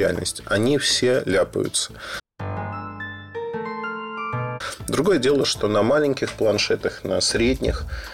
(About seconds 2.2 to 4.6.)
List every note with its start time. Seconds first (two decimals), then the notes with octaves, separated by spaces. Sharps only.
2.39 G1
2.56 G#3
2.72 E6
3.00 A6
3.35 A#4
3.53 A3
3.65 C6
3.83 F6
4.17 D6
4.32 B2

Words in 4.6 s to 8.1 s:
Другое дело, что на маленьких планшетах, на средних,